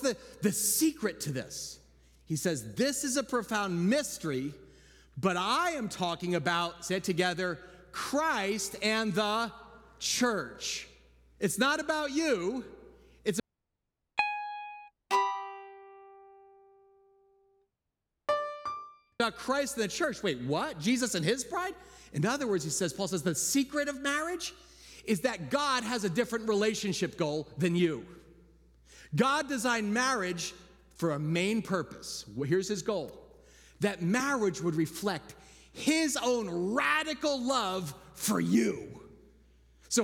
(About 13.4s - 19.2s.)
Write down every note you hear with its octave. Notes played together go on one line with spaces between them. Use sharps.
G#5
G4 B5 C#6 D#6
D5
D6